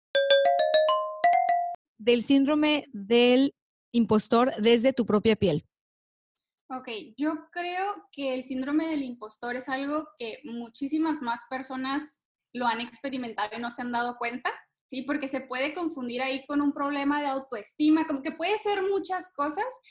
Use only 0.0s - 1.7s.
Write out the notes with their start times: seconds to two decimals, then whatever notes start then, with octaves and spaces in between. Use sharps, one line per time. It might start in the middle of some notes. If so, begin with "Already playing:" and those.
0.15 C#5
0.31 C#5
0.45 F5
0.59 D#5
0.74 D#5
0.89 C6
1.24 F5
1.33 F#5
1.49 F5